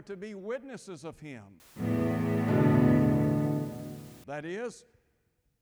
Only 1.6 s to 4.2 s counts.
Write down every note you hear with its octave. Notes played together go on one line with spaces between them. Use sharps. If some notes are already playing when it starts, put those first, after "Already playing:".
E2 A2 B3
B2 D3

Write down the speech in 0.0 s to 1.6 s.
to be witnesses of Him.